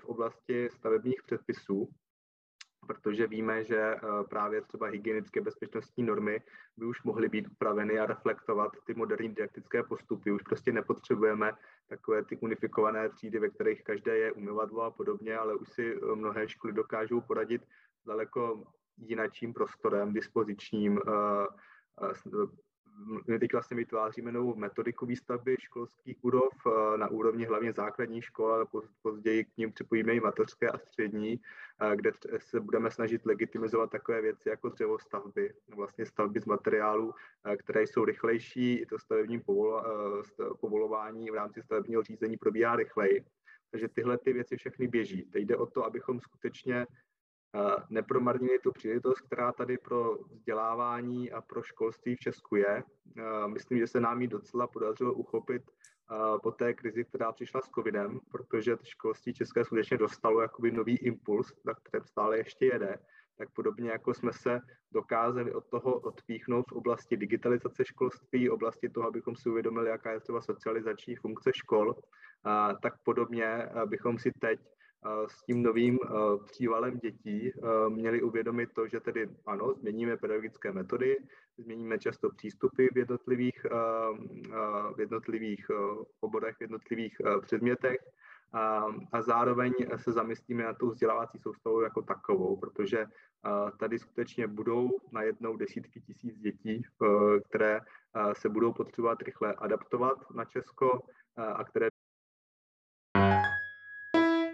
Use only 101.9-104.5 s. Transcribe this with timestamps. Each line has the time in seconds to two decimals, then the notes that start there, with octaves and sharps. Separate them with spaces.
103.15 G2
103.31 G#5
103.44 G#6
104.14 E4